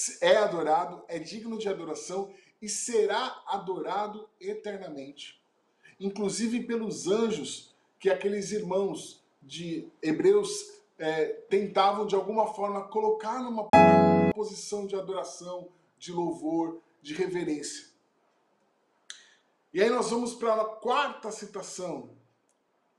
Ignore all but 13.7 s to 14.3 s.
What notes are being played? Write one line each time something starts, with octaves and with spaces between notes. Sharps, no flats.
F#2 E3 G#3 B3 E5 G#5